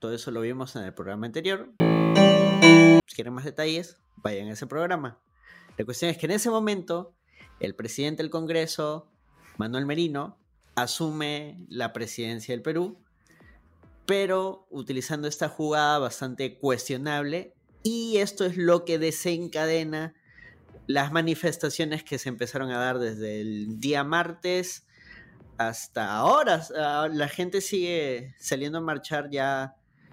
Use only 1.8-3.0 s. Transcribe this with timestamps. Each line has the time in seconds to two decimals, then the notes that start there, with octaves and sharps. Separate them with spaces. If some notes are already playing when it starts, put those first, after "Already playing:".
Already playing: A1
2.16 G3
2.62 E3 E4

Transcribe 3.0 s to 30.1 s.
Si quieren más detalles, vayan a ese programa. La cuestión es que en ese momento el presidente del Congreso, Manuel Merino, asume la presidencia del Perú, pero utilizando esta jugada bastante cuestionable y esto es lo que desencadena las manifestaciones que se empezaron a dar desde el día martes hasta ahora. Ah, La gente sigue saliendo a marchar ya